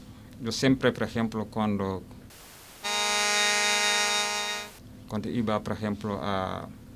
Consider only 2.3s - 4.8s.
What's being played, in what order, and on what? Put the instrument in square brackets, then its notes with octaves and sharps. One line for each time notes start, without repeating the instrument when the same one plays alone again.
[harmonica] G#3 A#3 A#5